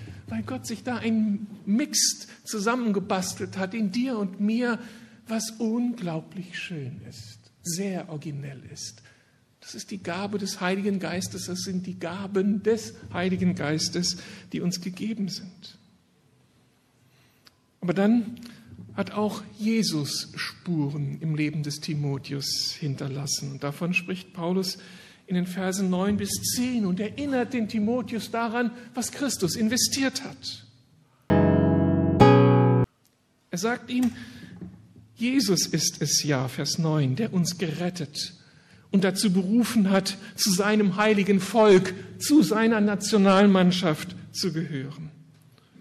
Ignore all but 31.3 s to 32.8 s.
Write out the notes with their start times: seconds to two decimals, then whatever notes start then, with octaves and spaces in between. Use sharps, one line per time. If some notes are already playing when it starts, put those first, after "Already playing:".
Already playing: F#2 C#3 E3 G#3 D#4
32.20 B2 F#3 C#4 G#4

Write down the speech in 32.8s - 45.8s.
Er sagt ihm, Jesus ist es ja, Vers 9, der uns gerettet und dazu berufen hat, zu seinem heiligen Volk, zu seiner Nationalmannschaft zu gehören.